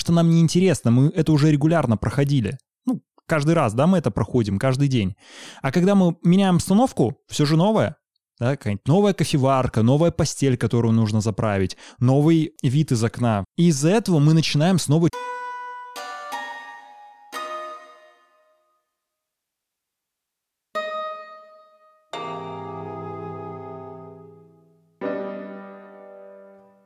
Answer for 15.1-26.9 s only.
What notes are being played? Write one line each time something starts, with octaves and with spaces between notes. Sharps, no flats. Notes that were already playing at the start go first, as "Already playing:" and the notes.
B4
D5 F5 F#5
G#5 A#5
F4 D#5 D#6
D#5
G#2 C3 E3 A#3 G#4
G3 B3 D4 D#5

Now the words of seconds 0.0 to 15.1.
что нам неинтересно, мы это уже регулярно проходили. Ну, каждый раз, да, мы это проходим, каждый день. А когда мы меняем обстановку, все же новое, да, какая-нибудь новая кофеварка, новая постель, которую нужно заправить, новый вид из окна. И из-за этого мы начинаем снова